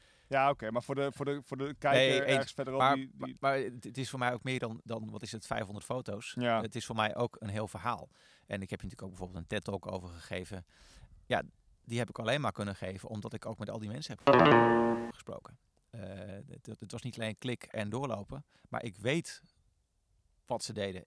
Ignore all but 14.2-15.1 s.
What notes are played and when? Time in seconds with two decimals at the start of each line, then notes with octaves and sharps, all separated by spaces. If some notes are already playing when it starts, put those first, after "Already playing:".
14.27 C#3
14.33 B2
14.39 E2
14.45 D3
14.51 A#2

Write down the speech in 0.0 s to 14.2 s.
Ja, oké. maar voor de, voor, de, voor de kijker Nee, ergens verderop. maar, die, die, maar, maar het is voor mij ook meer dan, dan wat is het, 500 foto's. Ja. Het is voor mij ook een heel verhaal. En ik heb je natuurlijk ook bijvoorbeeld een TED-talk over gegeven. Ja, die heb ik alleen maar kunnen geven omdat ik ook met al die mensen heb